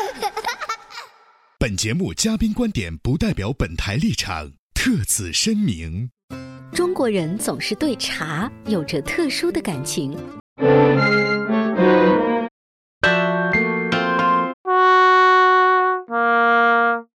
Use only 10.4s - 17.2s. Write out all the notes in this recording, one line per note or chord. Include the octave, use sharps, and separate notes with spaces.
C#3 B3 C4 D4 A4
G#3 F6 C7
A3 G4 C#5
F#3 D#4 F4 F#4 B4 C5
A#3
F3 F#4 D5 E5 A5 G6
F3 A3 A#3 C7
C4 F4
F4 C6
F#4
A#3